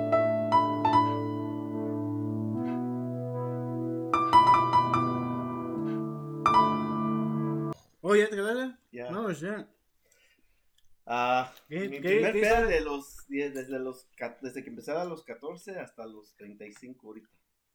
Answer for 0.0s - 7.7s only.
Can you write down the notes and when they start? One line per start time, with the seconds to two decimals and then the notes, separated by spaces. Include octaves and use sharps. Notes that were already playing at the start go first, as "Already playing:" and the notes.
Already playing: A2 A3 D4 E5
0.12 A2 A3 D4 E5
0.52 B5
0.85 A5
0.93 A2 A3 D4 B5
1.73 A2 A3 D4
2.53 B2 B3 E4
3.33 B2 B3 E4
4.13 B2 B3 E4 D6
4.33 B5
4.47 B5
4.54 D6
4.73 B5
4.93 B2 B3 E4 D6
5.73 D3 A3 E4
6.46 D6
6.54 D3 A3 E4 B5
7.34 D3 A3 E4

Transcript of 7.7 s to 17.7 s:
Oye, ¿ya te quedaste? Ya. No, ya. Ah, ¿Qué- mi qué- primer qué peda de los, desde los, desde que empecé a los 14 hasta los 35 ahorita.